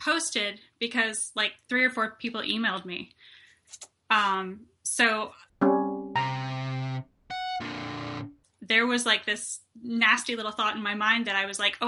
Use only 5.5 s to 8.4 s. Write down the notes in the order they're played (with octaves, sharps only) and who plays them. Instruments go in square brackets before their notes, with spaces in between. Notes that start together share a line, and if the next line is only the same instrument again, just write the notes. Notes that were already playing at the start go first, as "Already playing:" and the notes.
[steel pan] G3 C4 C#4
[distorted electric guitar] C3 [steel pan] A#5
[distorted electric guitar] F#5
A#2 D3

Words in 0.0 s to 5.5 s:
posted because like three or four people emailed me. Um, so